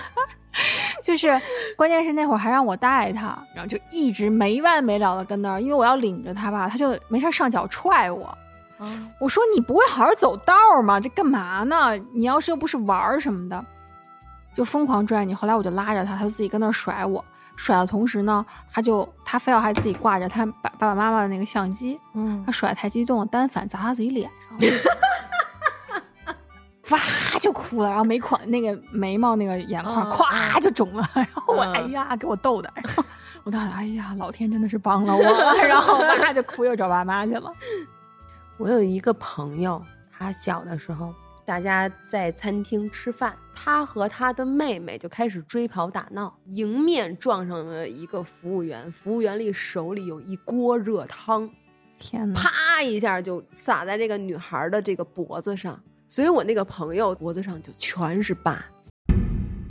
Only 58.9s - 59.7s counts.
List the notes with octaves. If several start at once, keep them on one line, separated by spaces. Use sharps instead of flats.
F#2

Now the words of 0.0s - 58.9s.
就是关键是那会儿还让我带他，然后就一直没完没了的跟那儿，因为我要领着他吧，他就没事儿上脚踹我。我说你不会好好走道儿吗？这干嘛呢？你要是又不是玩儿什么的，就疯狂拽你。后来我就拉着他，他就自己跟那儿甩我，甩的同时呢，他就他非要还自己挂着他爸爸爸妈妈的那个相机，嗯他甩得太激动，单反砸他自己脸上了。哇就哭了，然后眉眶那个眉毛那个眼眶嗯咵就肿了， 然后我嗯哎呀给我逗的，然后我当时哎呀老天真的是帮了我，然后我妈就哭又找爸妈去了。我有一个朋友，他小的时候，大家在餐厅吃饭，他和他的妹妹就开始追跑打闹，迎面撞上了一个服务员，服务员里手里有一锅热汤，天呐！啪一下就洒在这个女孩的这个脖子上，所以我那个朋友脖子上就全是疤。